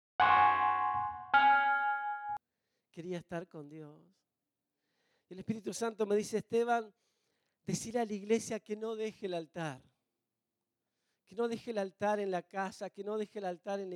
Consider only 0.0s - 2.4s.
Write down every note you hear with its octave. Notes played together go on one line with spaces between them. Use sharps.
F#5 G#5 C6 C#6
G#5 F6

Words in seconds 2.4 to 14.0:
Quería estar con Dios. El Espíritu Santo me dice, Esteban, decir a la iglesia que no deje el altar que no deje el altar en la casa, que no deje el altar en la